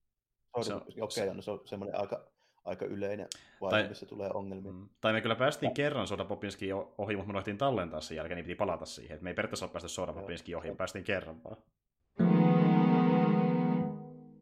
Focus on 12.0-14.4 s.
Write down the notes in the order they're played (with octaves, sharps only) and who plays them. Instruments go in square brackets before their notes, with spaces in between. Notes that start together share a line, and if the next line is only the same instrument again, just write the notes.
[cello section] D#3 G#3 B3 [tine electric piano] F3 A3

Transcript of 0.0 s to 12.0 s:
Soda, okei, okay, no se on semmoinen aika, aika yleinen vaihe, tai, missä tulee ongelmia. Mm, tai me kyllä päästiin ja. kerran Soda Popinski ohi, mutta me nohtiin tallentaa sen jälkeen, niin piti palata siihen. Et me ei periaatteessa ole päästy Soda Popinski ohi, me päästiin kerran vaan.